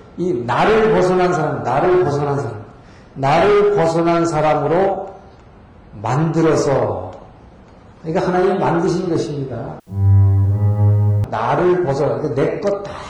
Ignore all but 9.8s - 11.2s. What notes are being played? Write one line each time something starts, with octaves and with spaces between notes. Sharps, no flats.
G2
G#2